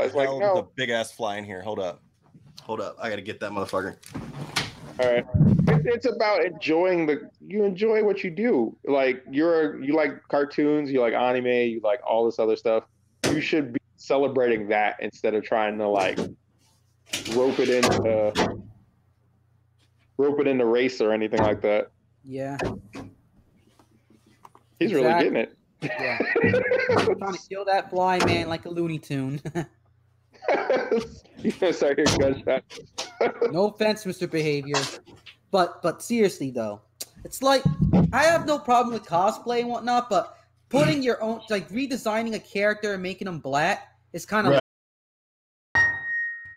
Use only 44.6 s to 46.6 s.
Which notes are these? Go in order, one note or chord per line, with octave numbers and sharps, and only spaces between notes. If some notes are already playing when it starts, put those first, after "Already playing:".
A#6